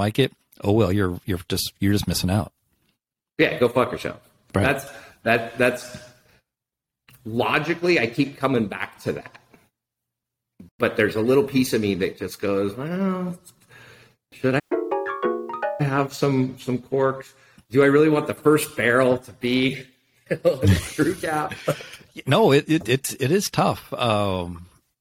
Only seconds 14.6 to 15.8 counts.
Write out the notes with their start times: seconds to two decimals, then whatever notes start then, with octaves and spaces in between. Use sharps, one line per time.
14.71 D#4 F4 F#4 A4 A#4 E5
14.91 G4 C#5 G#5 A#5
15.06 C#6 D6 F6 G#6 A6
15.23 A#3 F4 F#4 G#4 B4 C#6
15.49 A#5 D#6
15.62 D5 D#5 G#5 F#6